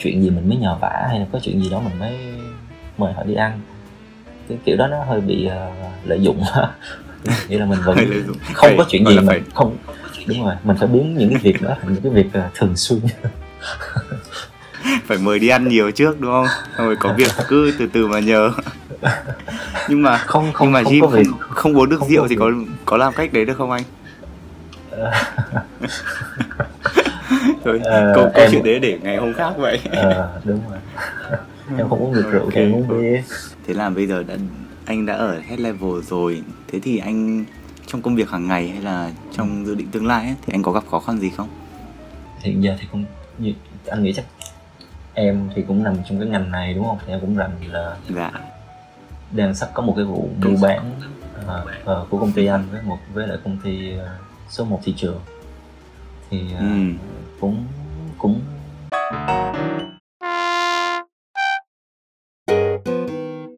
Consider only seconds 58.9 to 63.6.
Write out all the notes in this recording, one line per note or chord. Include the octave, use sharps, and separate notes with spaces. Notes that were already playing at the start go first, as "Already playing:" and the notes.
D5 E5 F#5 C#6 D#6 G#6
D2 D3
G#1 F#3 A#3 F#5 A#5 E7
D#3 E3 F#3 D4
F#7
F4
G5
G2 C#4 G#4 A#4 D#5 F#5
F3 B3
D#3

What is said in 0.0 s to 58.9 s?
chuyện gì mình mới nhờ vả hay là có chuyện gì đó mình mới mời họ đi ăn. Cái kiểu đó nó hơi bị uh, lợi dụng. Nghĩa là mình vẫn không có chuyện gì mà phải... không đúng rồi mình phải biến những cái việc đó thành những cái việc uh, thường xuyên. Phải mời đi ăn nhiều trước đúng không? Rồi có việc cứ từ từ mà nhờ. Nhưng mà không không nhưng mà không, Jim không, không uống được rượu thì có có làm cách đấy được không anh? Rồi ờ, câu, câu em... chuyện đấy để ngày hôm khác vậy. Ờ, đúng rồi em không uống được rượu okay. thì uống bia thế là bây giờ đã anh đã ở head level rồi thế thì anh trong công việc hàng ngày hay là trong dự định tương lai ấy, thì anh có gặp khó khăn gì không hiện giờ thì cũng anh nghĩ chắc em thì cũng nằm trong cái ngành này đúng không thì em cũng rành là dạ. đang sắp có một cái vụ mua bán uh, uh, của công ty anh với một với lại công ty uh, số 1 thị trường thì uh, ừ. cũng cũng